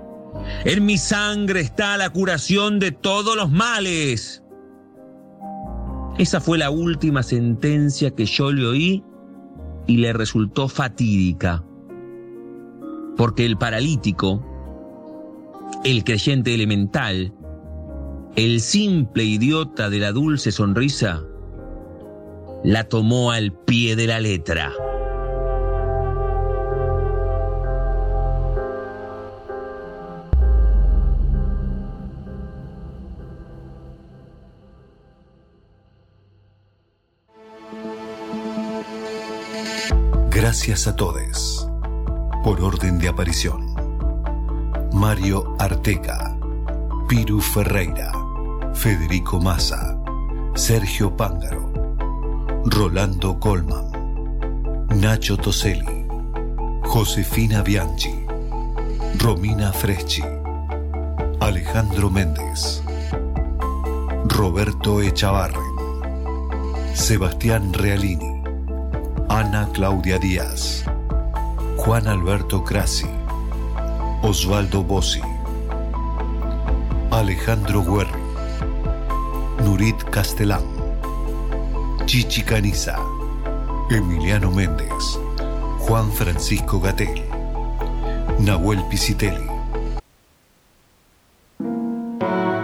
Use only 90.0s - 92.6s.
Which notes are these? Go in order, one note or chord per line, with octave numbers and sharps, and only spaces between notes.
E3 A#3
A2 F#3 E4 F#4 A#5 B5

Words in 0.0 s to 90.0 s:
en mi sangre está la curación de todos los males. Esa fue la última sentencia que yo le oí y le resultó fatídica porque el paralítico, el creyente elemental, el simple idiota de la dulce sonrisa, la tomó al pie de la letra. Gracias a todos por orden de aparición. Mario Arteca, Piru Ferreira, Federico Massa, Sergio Pángaro, Rolando Colman, Nacho Toselli, Josefina Bianchi, Romina Freschi, Alejandro Méndez, Roberto Echavarren, Sebastián Realini, Ana Claudia Díaz, Juan Alberto Crasi, Osvaldo Bossi, Alejandro Guerri, Nurit Castellán, Chichi Caniza, Emiliano Méndez, Juan Francisco Gatel, Nahuel Pisitelli,